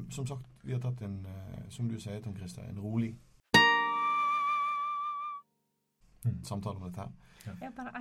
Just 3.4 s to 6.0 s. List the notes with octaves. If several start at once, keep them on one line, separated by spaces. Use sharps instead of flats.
A#5 D6